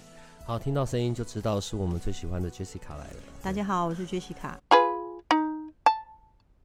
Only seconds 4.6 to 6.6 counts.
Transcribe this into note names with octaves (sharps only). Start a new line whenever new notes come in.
F4 G#4 B4
D#4
A5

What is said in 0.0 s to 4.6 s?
好，听到声音就知道是我们最喜欢的 Jessica 来了。大家好，我是 Jessica。